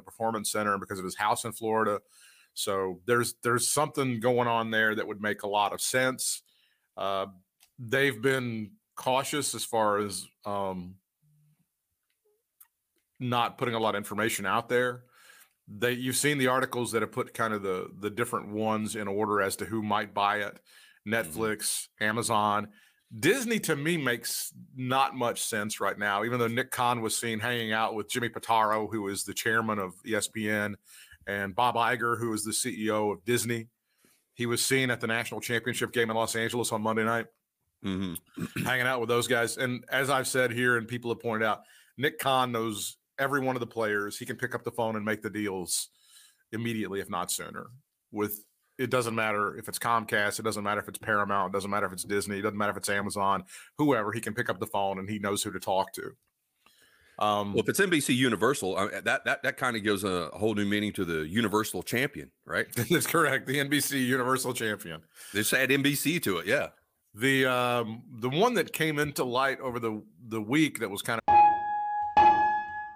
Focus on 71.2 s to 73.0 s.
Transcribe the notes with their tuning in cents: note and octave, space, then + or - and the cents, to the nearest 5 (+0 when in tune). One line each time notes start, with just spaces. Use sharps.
G#5 +5
G#5 +25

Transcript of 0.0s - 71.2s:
Performance Center and because of his house in Florida. So there's there's something going on there that would make a lot of sense. Uh, they've been cautious as far as um, not putting a lot of information out there. They you've seen the articles that have put kind of the the different ones in order as to who might buy it. Netflix, Amazon, Disney to me makes not much sense right now, even though Nick Khan was seen hanging out with Jimmy Pitaro, who is the chairman of ESPN, and Bob Iger, who is the CEO of Disney. He was seen at the national championship game in Los Angeles on Monday night, hmm hanging out with those guys. And as I've said here, and people have pointed out, Nick Khan knows every one of the players. He can pick up the phone and make the deals immediately, if not sooner. With it doesn't matter if it's Comcast, it doesn't matter if it's Paramount, it doesn't matter if it's Disney, it doesn't matter if it's Amazon, whoever. He can pick up the phone and he knows who to talk to. Um, Well, if it's NBC Universal, uh, that that that kind of gives a whole new meaning to the Universal Champion, right? that's correct. The NBC Universal Champion. They just add NBC to it, yeah. The um, the one that came into light over the the week that was kind